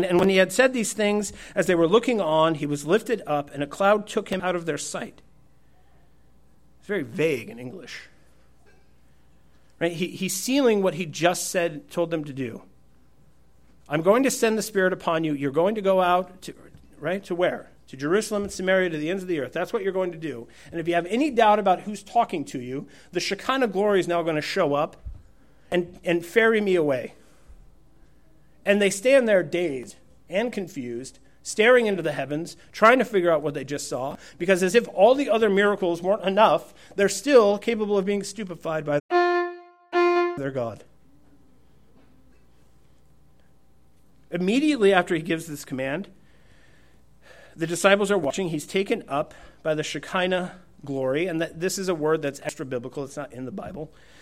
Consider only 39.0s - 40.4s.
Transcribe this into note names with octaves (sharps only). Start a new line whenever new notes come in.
F4
F4